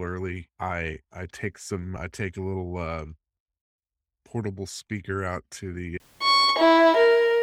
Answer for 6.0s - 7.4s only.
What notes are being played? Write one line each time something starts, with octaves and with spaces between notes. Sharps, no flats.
C#6
E4
A#4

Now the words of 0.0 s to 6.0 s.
early, I I take some I take a little um, portable speaker out to the